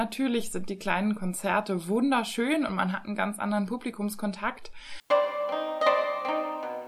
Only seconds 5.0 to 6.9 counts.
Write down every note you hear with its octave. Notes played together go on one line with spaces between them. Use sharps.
G3 C5 D5
C4 D#4
D#5
G3 C5 D5
C4 D#4
B2